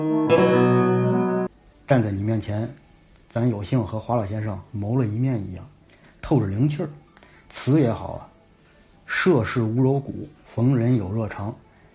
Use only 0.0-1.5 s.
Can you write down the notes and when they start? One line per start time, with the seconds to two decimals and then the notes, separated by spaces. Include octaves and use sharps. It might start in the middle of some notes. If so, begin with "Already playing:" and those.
Already playing: D#3
0.09 A3
0.23 E4
0.30 E3
0.37 B2 F#3
0.52 B3
0.67 B2
0.82 B2
0.97 G#3
1.11 B3
1.26 G#3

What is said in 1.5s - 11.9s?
站在你面前，咱有幸和华老先生谋了一面一样，透着灵气儿。词也好啊，涉世无柔骨，逢人有热肠。